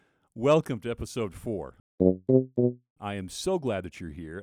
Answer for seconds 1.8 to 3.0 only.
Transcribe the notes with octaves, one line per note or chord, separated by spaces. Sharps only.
F#2
C3
B2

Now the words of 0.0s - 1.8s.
Welcome to episode four.